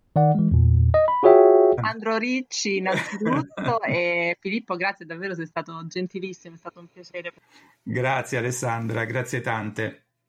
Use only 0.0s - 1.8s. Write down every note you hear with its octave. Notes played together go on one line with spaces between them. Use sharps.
D#3 D5 F#5
E3 G#3
E2 A#2
D#5
B5
F4 F#4 G#4 C#5 E5 G5